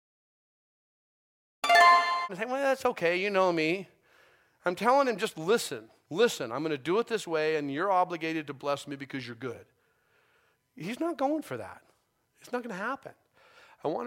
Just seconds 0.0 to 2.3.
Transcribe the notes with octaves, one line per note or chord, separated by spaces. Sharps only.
D6
F5
A5
C6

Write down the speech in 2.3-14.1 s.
and say, well, that's okay, you know me. I'm telling him, just listen, listen, I'm going to do it this way, and you're obligated to bless me because you're good. He's not going for that. It's not going to happen. I want